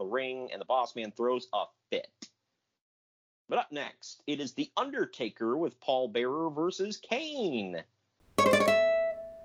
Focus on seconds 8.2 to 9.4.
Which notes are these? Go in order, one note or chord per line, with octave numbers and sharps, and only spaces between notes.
C#5
C5
D5
C#5
E5